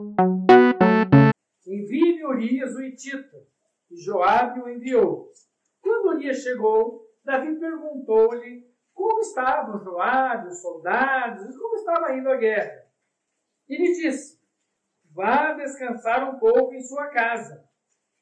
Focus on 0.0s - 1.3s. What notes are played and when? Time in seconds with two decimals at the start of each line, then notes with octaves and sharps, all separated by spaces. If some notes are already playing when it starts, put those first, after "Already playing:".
Already playing: G#3
0.18 F#3
0.49 B3 F#4
0.81 F#3 A3
1.12 C#3 A3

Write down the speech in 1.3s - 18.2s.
Envie-me Urias o Itita. E Joabe o enviou. Quando Urias chegou, Davi perguntou-lhe como estavam Joabe, os soldados, e como estava indo a guerra. E lhe disse, vá descansar um pouco em sua casa.